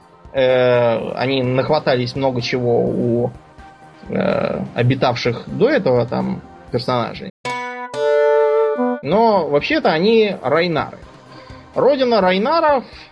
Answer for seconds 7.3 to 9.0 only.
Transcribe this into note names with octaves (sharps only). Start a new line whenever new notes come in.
B3 B4
D4 A4
B3